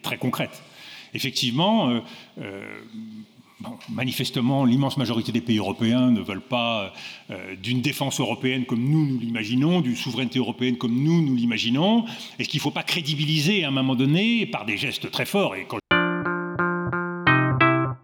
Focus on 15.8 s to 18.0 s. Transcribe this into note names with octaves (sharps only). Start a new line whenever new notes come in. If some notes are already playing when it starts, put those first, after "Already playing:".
F3 D4 D5
F3
F3
F3
C3 D#4 D#5
C3 E4 E5